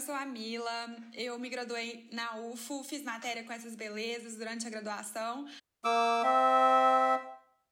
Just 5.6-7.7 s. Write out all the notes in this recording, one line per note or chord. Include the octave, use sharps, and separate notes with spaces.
A#3 D6 E6
C4 E5